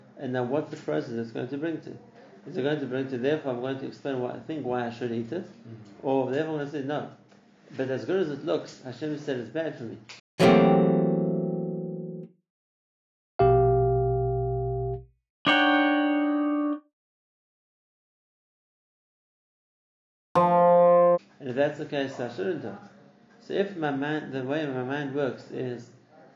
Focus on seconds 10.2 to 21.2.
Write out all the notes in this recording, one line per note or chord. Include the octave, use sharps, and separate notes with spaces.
E3 F#3 A3 A#3 C4 G4
A#1 B2 G4 F5
D4 D#4 C#5 F#5 G5
F3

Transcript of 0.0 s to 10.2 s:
And now, what's the process it's going to bring to? Is it going to bring to? Therefore, I'm going to explain why I think why I should eat it, Mm-hmm. or therefore I'm going to say no. But as good as it looks, Hashem said it's bad for me,